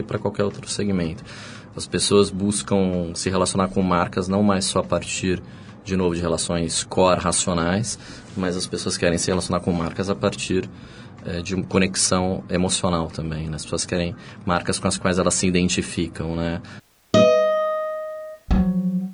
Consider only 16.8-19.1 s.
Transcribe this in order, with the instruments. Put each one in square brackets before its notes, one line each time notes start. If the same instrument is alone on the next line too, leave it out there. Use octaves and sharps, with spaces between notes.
[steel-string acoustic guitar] D#5
[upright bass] F3 F#3